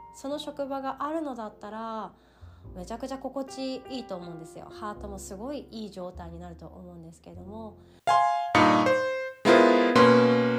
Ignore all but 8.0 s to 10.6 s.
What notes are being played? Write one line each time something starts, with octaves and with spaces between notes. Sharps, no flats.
F5 G#5 C6
G2 A#2 D#4 F5 D#6 C#7
C5
G#3 B3 E4 F4 A#4 C5
B2 A#3 C#4 B4 C6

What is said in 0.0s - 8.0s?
その職場があるのだったらめちゃくちゃ心地いいと思うんですよ。ハートもすごいいい状態になると思うんですけども